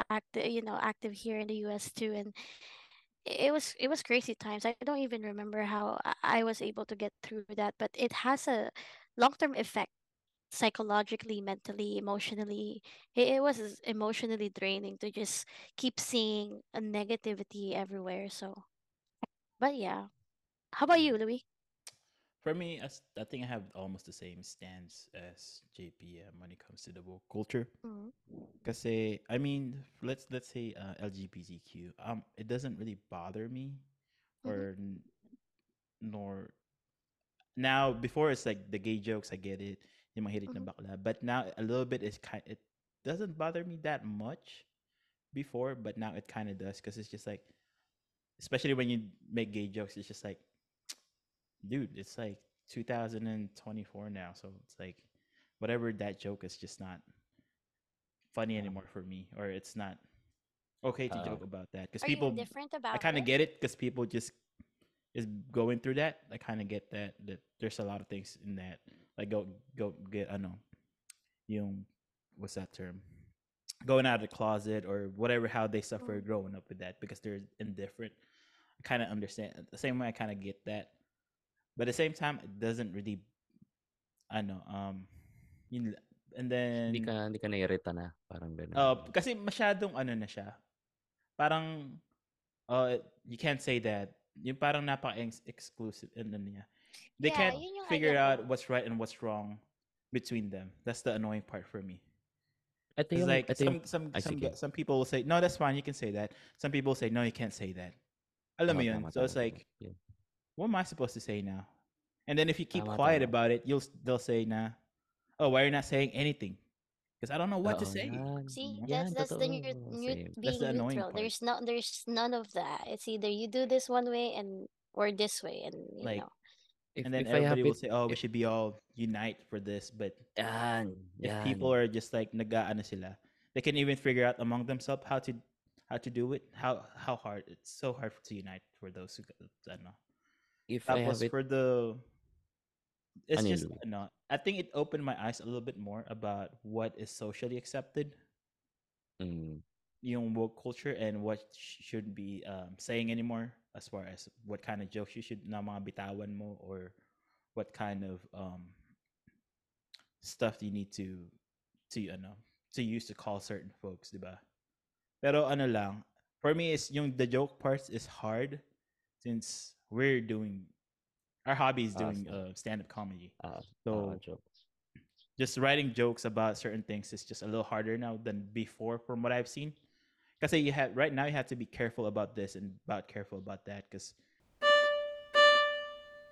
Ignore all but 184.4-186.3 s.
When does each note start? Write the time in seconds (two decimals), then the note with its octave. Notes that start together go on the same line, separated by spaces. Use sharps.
184.63 D5
185.35 D5